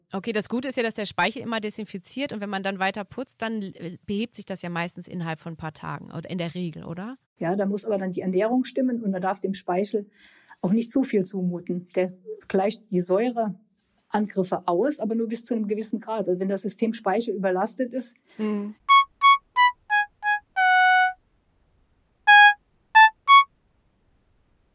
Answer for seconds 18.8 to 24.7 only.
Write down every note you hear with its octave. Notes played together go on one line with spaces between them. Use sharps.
C#6
C#6
B5
G#5
G#5
F#5
G#5
A5
C#6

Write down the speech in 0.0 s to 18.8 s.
Okay, das Gute ist ja, dass der Speichel immer desinfiziert und wenn man dann weiter putzt, dann äh, behebt sich das ja meistens innerhalb von ein paar Tagen oder in der Regel, oder? Ja, da muss aber dann die Ernährung stimmen und man darf dem Speichel auch nicht zu viel zumuten. Der gleicht die Säureangriffe aus, aber nur bis zu einem gewissen Grad. Also wenn das System Speichel überlastet ist, mhm.